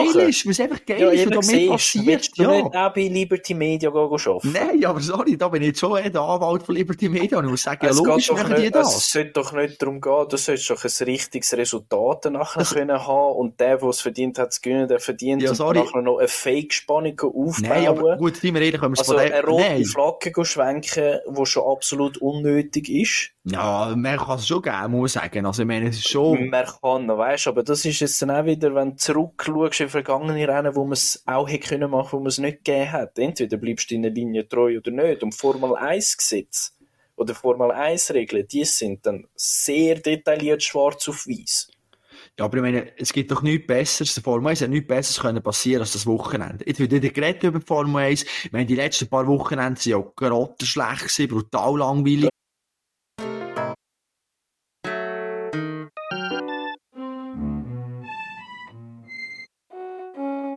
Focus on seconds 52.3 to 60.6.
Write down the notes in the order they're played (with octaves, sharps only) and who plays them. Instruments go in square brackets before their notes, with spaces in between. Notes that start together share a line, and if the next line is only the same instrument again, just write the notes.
[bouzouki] C3 D#4 A#4 [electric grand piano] A3 A4
[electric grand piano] F4
[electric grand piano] A2 C3 G#6 [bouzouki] E4 [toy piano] A#4 D#5 A#5
[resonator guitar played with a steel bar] F#3 A3
D#3
[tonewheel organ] D#5
[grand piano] F#3 [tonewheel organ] G5 F6
[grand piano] D4 F#4 B4
[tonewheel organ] A5
[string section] C4
D2
B2
A5
B5
A#2
C7
[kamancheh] F#4
C#4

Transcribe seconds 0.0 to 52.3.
machen? ist, weil es einfach geil Ja, ist, und da siehst, passiert, du ja. nicht auch bei Liberty Media arbeiten? Nein, aber sorry, da bin ich jetzt schon eh der Anwalt von Liberty Media und ich muss sagen, ja, es, logisch geht doch machen die nicht, es das. sollte doch nicht darum gehen, du sollst doch ein richtiges Resultat nachher können haben und der, der es verdient hat, zu gewinnen, der verdient Ja, sorry. nachher noch eine Fake-Spannung aufbauen. Nein, aber gut, sind wir ehrlich, können wir es also eine rote Nein. Flagge schwenken, die schon absolut unnötig ist. Ja, man kann es schon geben, muss ich sagen. Also, ich meine, es ist schon, Man kann, weißt, aber das ist jetzt dann auch wieder, wenn du zurückschaust in vergangene Rennen, wo man es auch hätte können machen, wo man es nicht gegeben hat. Entweder bleibst du in der Linie treu oder nicht. Und Formel 1 Gesetz oder Formel 1 Regeln, die sind dann sehr detailliert schwarz auf weiß. Ja, aber ich meine, es gibt doch nichts Besseres, der Formel 1 hat nichts Besseres können passieren als das Wochenende. Jetzt wird wieder geredet über die Formel 1. Ich meine, die letzten paar Wochenende sind ja grottenschlecht gewesen, brutal langweilig.